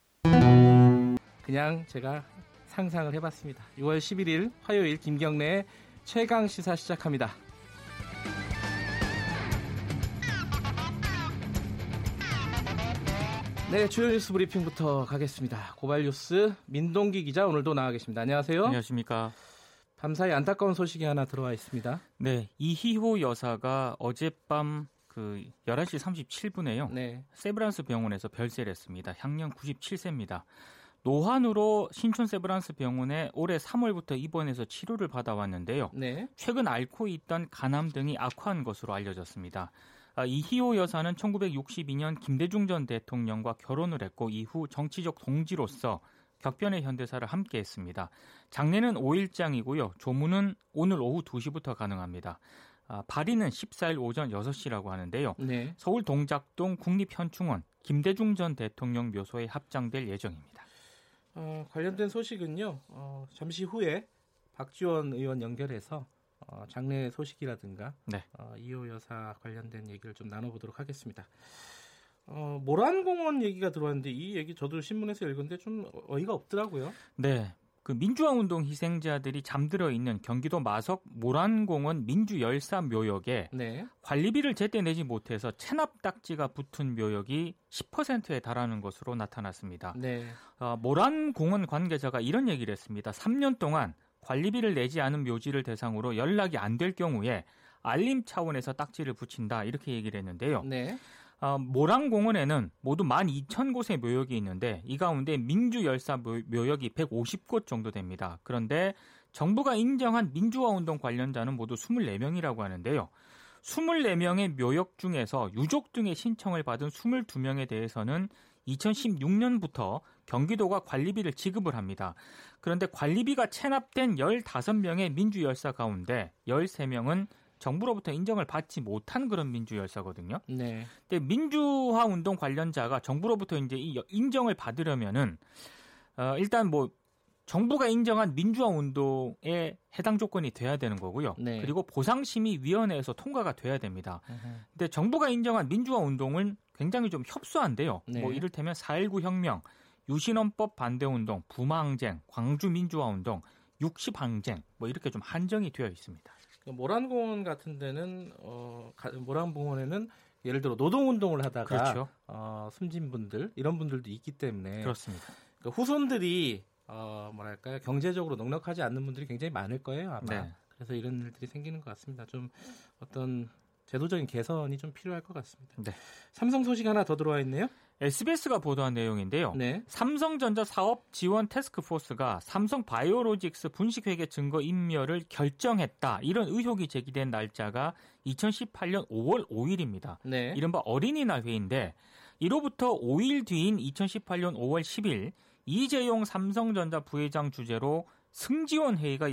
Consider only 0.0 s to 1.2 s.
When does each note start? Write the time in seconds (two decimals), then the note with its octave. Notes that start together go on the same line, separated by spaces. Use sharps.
0.25 E3
0.33 B3
0.41 B2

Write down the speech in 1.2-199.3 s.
그냥 제가 상상을 해봤습니다. 6월 11일 화요일 김경래의 최강 시사 시작합니다. 네, 주요 뉴스 브리핑부터 가겠습니다. 고발 뉴스 민동기 기자 오늘도 나와 계십니다. 안녕하세요. 안녕하십니까. 밤사이 안타까운 소식이 하나 들어와 있습니다. 네, 이희호 여사가 어젯밤 그 11시 37분에요. 네. 세브란스 병원에서 별세를 했습니다. 향년 97세입니다. 노환으로 신촌 세브란스 병원에 올해 3월부터 입원해서 치료를 받아왔는데요. 네. 최근 앓고 있던 간암 등이 악화한 것으로 알려졌습니다. 아, 이희호 여사는 1962년 김대중 전 대통령과 결혼을 했고 이후 정치적 동지로서 격변의 현대사를 함께 했습니다. 장례는 5일장이고요. 조문은 오늘 오후 2시부터 가능합니다. 아, 발의는 14일 오전 6시라고 하는데요. 네. 서울 동작동 국립현충원 김대중 전 대통령 묘소에 합장될 예정입니다. 어, 관련된 소식은요. 어, 잠시 후에 박지원 의원 연결해서 어, 장례 소식이라든가 네. 어, 이호 여사 관련된 얘기를 좀 나눠보도록 하겠습니다. 어, 모란공원 얘기가 들어왔는데 이 얘기 저도 신문에서 읽었는데 좀 어이가 없더라고요. 네. 그 민주화 운동 희생자들이 잠들어 있는 경기도 마석 모란공원 민주 열사 묘역에 네. 관리비를 제때 내지 못해서 체납 딱지가 붙은 묘역이 10%에 달하는 것으로 나타났습니다. 네. 어, 모란공원 관계자가 이런 얘기를 했습니다. 3년 동안 관리비를 내지 않은 묘지를 대상으로 연락이 안될 경우에 알림 차원에서 딱지를 붙인다 이렇게 얘기를 했는데요. 네. 어, 모랑공원에는 모두 12,000곳의 묘역이 있는데 이 가운데 민주열사 묘역이 150곳 정도 됩니다. 그런데 정부가 인정한 민주화 운동 관련자는 모두 24명이라고 하는데요. 24명의 묘역 중에서 유족 등의 신청을 받은 22명에 대해서는 2016년부터 경기도가 관리비를 지급을 합니다. 그런데 관리비가 체납된 15명의 민주열사 가운데 13명은 정부로부터 인정을 받지 못한 그런 민주 열사거든요. 네. 근데 민주화 운동 관련자가 정부로부터 이제 이 인정을 받으려면은 어 일단 뭐 정부가 인정한 민주화 운동에 해당 조건이 돼야 되는 거고요. 네. 그리고 보상심의위원회에서 통과가 돼야 됩니다. 으흠. 근데 정부가 인정한 민주화 운동은 굉장히 좀 협소한데요. 네. 뭐 이를테면 4.19 혁명, 유신헌법 반대운동, 부마항쟁, 광주민주화운동, 육시항쟁 뭐 이렇게 좀 한정이 되어 있습니다. 모란공원 같은 데는 어 모란공원에는 예를 들어 노동운동을 하다가 그렇죠. 어, 숨진 분들 이런 분들도 있기 때문에 그렇습니다. 그러니까 후손들이 어, 뭐랄까요 경제적으로 넉넉하지 않는 분들이 굉장히 많을 거예요 아마. 네. 그래서 이런 일들이 생기는 것 같습니다. 좀 어떤 제도적인 개선이 좀 필요할 것 같습니다. 네. 삼성 소식 하나 더 들어와 있네요. SBS가 보도한 내용인데요. 네. 삼성전자 사업 지원 테스크포스가 삼성 바이오로직스 분식회계 증거 인멸을 결정했다. 이런 의혹이 제기된 날짜가 2018년 5월 5일입니다. 네. 이른바 어린이날 회의인데 이로부터 5일 뒤인 2018년 5월 10일 이재용 삼성전자 부회장 주재로 승지원 회의가